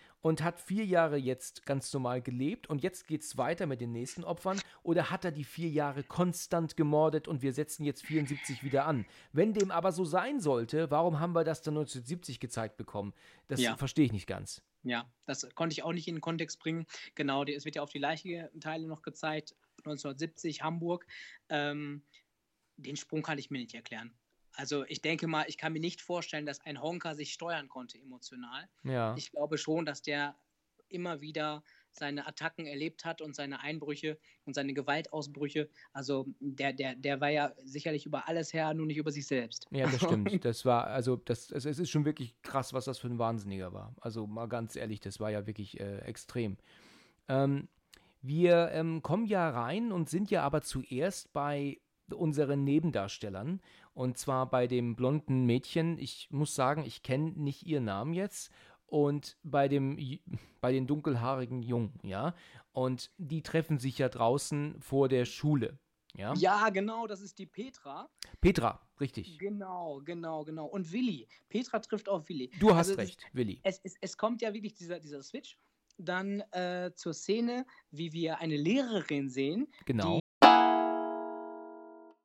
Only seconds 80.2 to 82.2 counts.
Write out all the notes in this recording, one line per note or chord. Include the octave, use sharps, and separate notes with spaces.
A#3 E4 G#4 F#5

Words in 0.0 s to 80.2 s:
und hat vier Jahre jetzt ganz normal gelebt und jetzt geht's weiter mit den nächsten Opfern oder hat er die vier Jahre konstant gemordet und wir setzen jetzt 74 wieder an? Wenn dem aber so sein sollte, warum haben wir das dann 1970 gezeigt bekommen? Das Ja. verstehe ich nicht ganz. Ja, das konnte ich auch nicht in den Kontext bringen. Genau, es wird ja auf die Leichenteile noch gezeigt, 1970, Hamburg. Ähm, den Sprung kann ich mir nicht erklären. Also ich denke mal, ich kann mir nicht vorstellen, dass ein Honker sich steuern konnte emotional. Ja. Ich glaube schon, dass der immer wieder seine Attacken erlebt hat und seine Einbrüche und seine Gewaltausbrüche. Also der, der, der war ja sicherlich über alles her, nur nicht über sich selbst. Ja, das stimmt. Das war, also, das, es, es ist schon wirklich krass, was das für ein Wahnsinniger war. Also, mal ganz ehrlich, das war ja wirklich äh, extrem. Ähm, wir ähm, kommen ja rein und sind ja aber zuerst bei unseren Nebendarstellern. Und zwar bei dem blonden Mädchen. Ich muss sagen, ich kenne nicht ihren Namen jetzt. Und bei dem, bei den dunkelhaarigen Jungen, ja. Und die treffen sich ja draußen vor der Schule. Ja. Ja, genau, das ist die Petra. Petra, richtig. Genau, genau, genau. Und Willi. Petra trifft auf Willi. Du hast Also es recht, Willi. Es, es, es kommt ja wirklich dieser, dieser Switch dann äh, zur Szene, wie wir eine Lehrerin sehen, Genau.